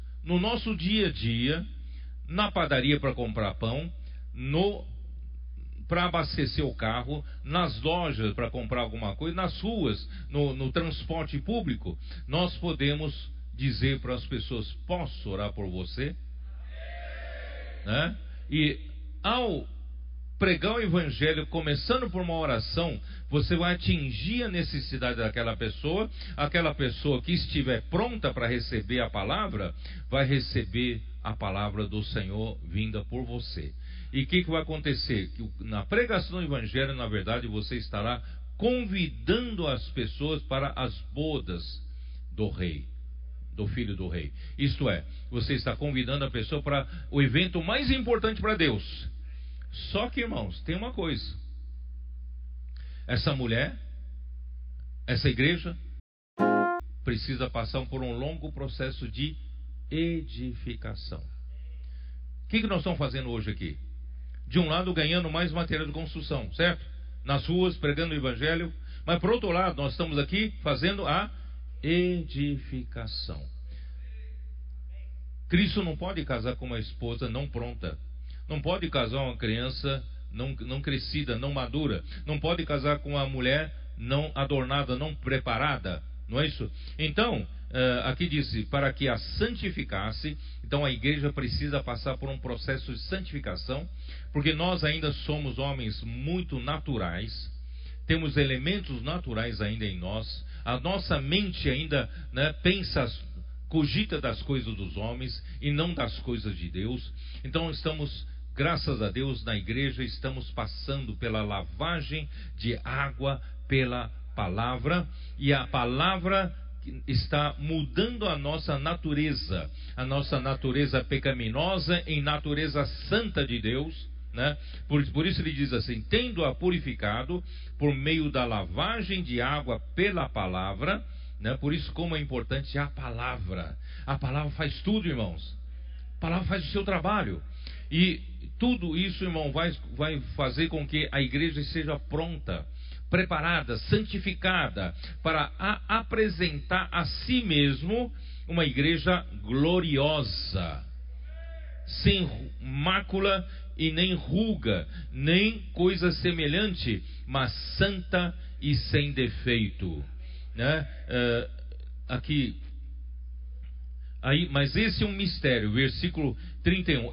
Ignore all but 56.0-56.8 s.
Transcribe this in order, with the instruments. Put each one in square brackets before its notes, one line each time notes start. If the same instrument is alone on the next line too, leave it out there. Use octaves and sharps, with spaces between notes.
[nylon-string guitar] A#2 G#3 C4 D#4 F#4 [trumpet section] F4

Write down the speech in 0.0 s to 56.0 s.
no nosso dia a dia, na padaria para comprar pão, no para abastecer o carro, nas lojas para comprar alguma coisa, nas ruas, no, no transporte público, nós podemos dizer para as pessoas: posso orar por você? Né? E ao pregar o evangelho começando por uma oração, você vai atingir a necessidade daquela pessoa, aquela pessoa que estiver pronta para receber a palavra, vai receber a palavra do Senhor vinda por você. E o que, que vai acontecer? Que na pregação do Evangelho, na verdade, você estará convidando as pessoas para as bodas do rei, do filho do rei. Isto é, você está convidando a pessoa para o evento mais importante para Deus. Só que, irmãos, tem uma coisa: essa mulher, essa igreja,